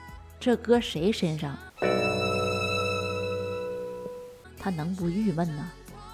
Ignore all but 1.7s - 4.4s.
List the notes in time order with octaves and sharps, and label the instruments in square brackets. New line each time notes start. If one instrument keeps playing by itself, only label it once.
[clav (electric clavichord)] B1 F#4 D5 [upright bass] G2 [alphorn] B4 [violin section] E6